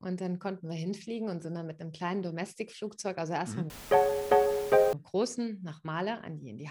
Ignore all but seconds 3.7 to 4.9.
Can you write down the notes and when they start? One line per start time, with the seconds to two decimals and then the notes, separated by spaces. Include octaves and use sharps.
3.91 G#4 C#5 F#5 A5
4.31 G#4 C#5 F#5 A5
4.72 G#4 C5 D#5 G5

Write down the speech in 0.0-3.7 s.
Und dann konnten wir hinfliegen und sind dann mit einem kleinen Domestic-Flugzeug, also erstmal mhm.